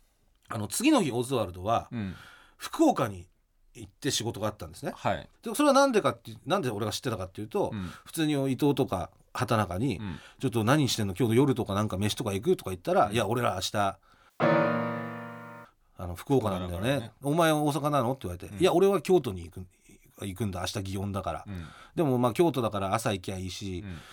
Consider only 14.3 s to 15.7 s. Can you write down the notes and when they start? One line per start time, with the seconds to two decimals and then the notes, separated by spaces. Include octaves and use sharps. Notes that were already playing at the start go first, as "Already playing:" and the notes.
14.40 A#2 D#3 E3 C#5 D5